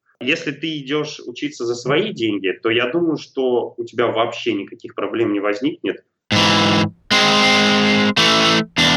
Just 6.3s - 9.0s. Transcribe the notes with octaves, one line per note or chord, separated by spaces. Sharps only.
G#2 E3
G#3 C4
E3 A3
E2 D4